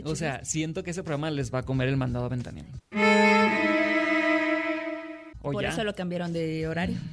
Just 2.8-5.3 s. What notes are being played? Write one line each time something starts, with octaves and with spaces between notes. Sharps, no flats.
G#3 A4
D#4 E4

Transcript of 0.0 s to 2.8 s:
O sea, siento que ese programa les va a comer el mandado a Ventaneando.